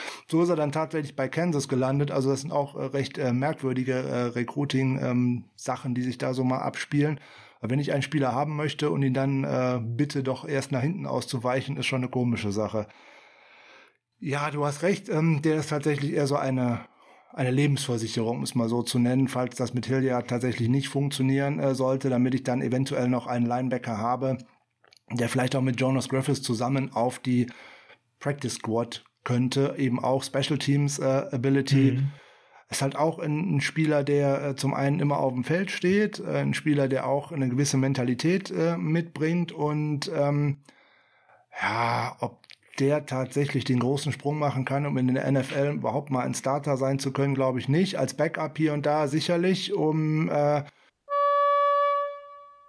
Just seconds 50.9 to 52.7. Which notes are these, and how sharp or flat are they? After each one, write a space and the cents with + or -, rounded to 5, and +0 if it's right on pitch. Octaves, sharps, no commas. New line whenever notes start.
D5 -45